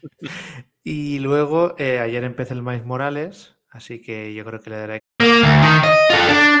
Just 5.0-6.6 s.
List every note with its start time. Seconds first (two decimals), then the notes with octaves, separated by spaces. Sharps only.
5.20 A#3
5.43 D2
5.62 D#3
5.84 D#5
6.10 F4 A4
6.28 D4